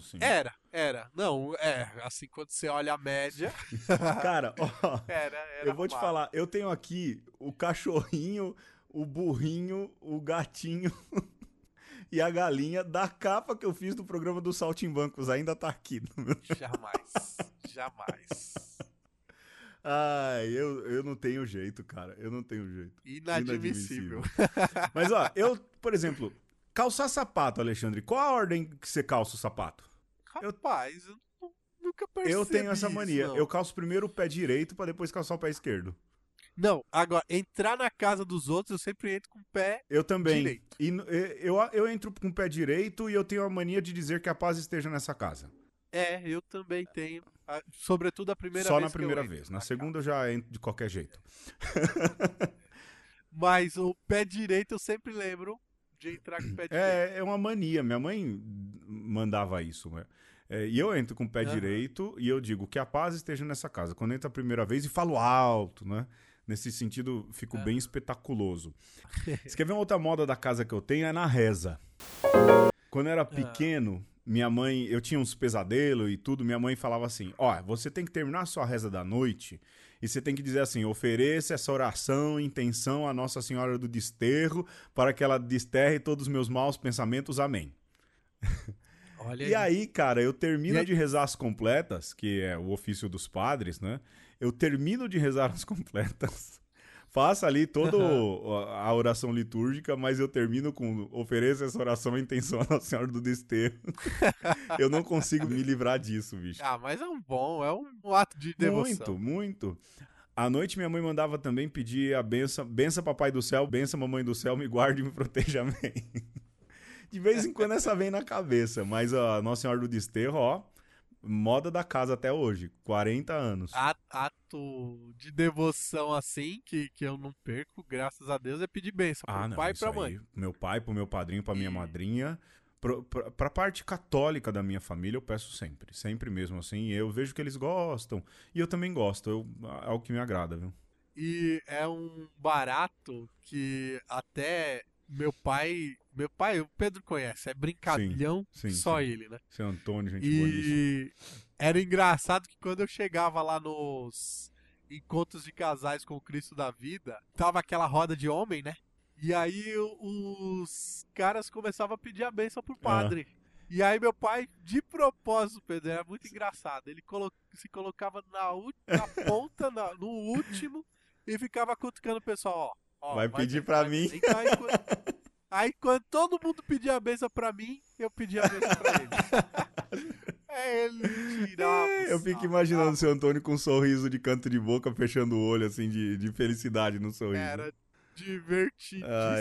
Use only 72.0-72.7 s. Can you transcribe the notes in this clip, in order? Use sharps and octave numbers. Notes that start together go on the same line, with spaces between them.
C#5
A#2 G3 A#3 G#4 C5
A#4 C#5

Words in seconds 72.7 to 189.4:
Quando eu era pequeno, minha mãe, eu tinha uns pesadelos e tudo, minha mãe falava assim: ó, você tem que terminar a sua reza da noite e você tem que dizer assim: ofereça essa oração, intenção à Nossa Senhora do Desterro, para que ela desterre todos os meus maus pensamentos. Amém. Olha E aí, cara, eu termino aí- de rezar as completas, que é o ofício dos padres, né? Eu termino de rezar as completas. Faço ali toda a oração litúrgica, mas eu termino com ofereça essa oração em intenção à Nossa Senhora do Desterro. eu não consigo me livrar disso, bicho. Ah, mas é um bom, é um ato de devoção. Muito, muito. À noite minha mãe mandava também pedir a benção, benção papai do céu, benção mamãe do céu, me guarde e me proteja, amém. De vez em quando essa vem na cabeça, mas a Nossa Senhora do Desterro, ó, moda da casa até hoje, 40 anos. Ato de devoção assim, que, que eu não perco, graças a Deus, é pedir bênção pro Ah, não, pai e pra aí, mãe. pro meu pai, pro meu padrinho, pra minha E- madrinha, pro, pra, pra parte católica da minha família eu peço sempre, sempre mesmo assim, eu vejo que eles gostam, e eu também gosto, eu, é o que me agrada, viu? E é um barato que até meu pai. Meu pai, o Pedro conhece, é brincalhão, Sim, sim, só sim. ele, né? Seu Antônio, gente boníssima. E era engraçado que quando eu chegava lá nos encontros de casais com o Cristo da Vida, tava aquela roda de homem, né? E aí os caras começavam a pedir a bênção pro padre. E aí meu pai, de propósito, Pedro, era muito engraçado. Ele colo- se colocava na, na ponta, na- no último, e ficava cutucando o pessoal, ó. ó, Vai pedir vai- mim. Então, aí, quando, aí quando todo mundo pedia a benção pra mim, eu pedia a benção pra ele. é, ele tirava. o Eu fico imaginando o seu Antônio com um sorriso de canto de boca, fechando o olho, assim, de, de felicidade no sorriso. Era divertidíssimo. Ah,